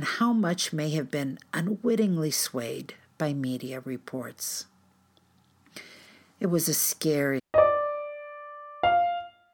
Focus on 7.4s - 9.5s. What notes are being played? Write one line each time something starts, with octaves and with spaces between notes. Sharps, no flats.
D#5
D5
F5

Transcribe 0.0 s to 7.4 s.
how much may have been unwittingly swayed by media reports. It was a scary,